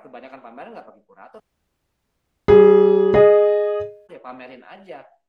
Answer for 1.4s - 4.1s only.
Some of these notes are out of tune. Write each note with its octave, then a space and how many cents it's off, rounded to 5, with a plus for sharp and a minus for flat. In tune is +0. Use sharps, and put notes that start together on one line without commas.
G3 -35 G#4 +0
G#4 +0 D#5 -15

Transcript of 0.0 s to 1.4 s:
Kebanyakan pameran nggak pakai kurator